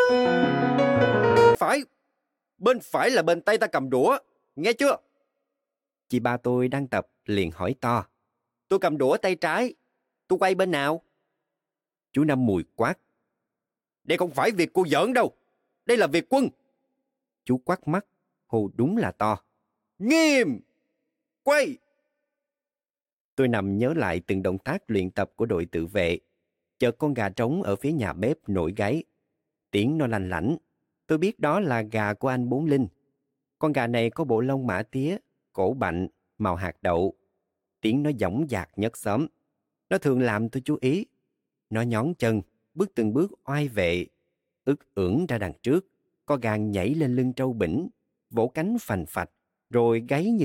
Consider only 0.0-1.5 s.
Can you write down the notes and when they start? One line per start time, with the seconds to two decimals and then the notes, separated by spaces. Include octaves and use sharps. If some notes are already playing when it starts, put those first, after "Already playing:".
Already playing: B4
0.09 B3
0.25 F3
0.43 C#3
0.61 B3
0.77 C#4 C#5
0.95 A#2
1.01 B4
1.13 G#3
1.23 A#4
1.30 A#2
1.36 A#4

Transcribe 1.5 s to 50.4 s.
phải! Bên phải là bên tay ta cầm đũa, nghe chưa? Chị ba tôi đang tập liền hỏi to. Tôi cầm đũa tay trái, tôi quay bên nào? Chú Năm Mùi quát. Đây không phải việc cô giỡn đâu, đây là việc quân. Chú quát mắt, hô đúng là to. Nghiêm! Quay! Tôi nằm nhớ lại từng động tác luyện tập của đội tự vệ. Chợt con gà trống ở phía nhà bếp nổi gáy. Tiếng nó lành lảnh. Tôi biết đó là gà của anh Bốn Linh. Con gà này có bộ lông mã tía, cổ bạnh, màu hạt đậu. Tiếng nó dõng dạc nhất xóm. Nó thường làm tôi chú ý. Nó nhón chân, bước từng bước oai vệ, ức ưỡng ra đằng trước. Con gà nhảy lên lưng trâu bỉnh, vỗ cánh phành phạch, rồi gáy như